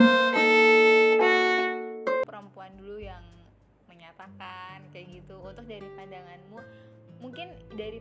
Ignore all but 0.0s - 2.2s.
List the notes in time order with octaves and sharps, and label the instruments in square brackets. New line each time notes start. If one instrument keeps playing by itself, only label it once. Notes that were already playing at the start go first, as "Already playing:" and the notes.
Already playing: [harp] A#3 [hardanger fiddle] C5
[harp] D#4 [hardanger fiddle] A4
[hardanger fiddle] F#4 [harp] A4
[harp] C5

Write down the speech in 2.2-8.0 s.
perempuan dulu yang menyatakan kayak gitu? Untuk dari pandanganmu, mungkin dari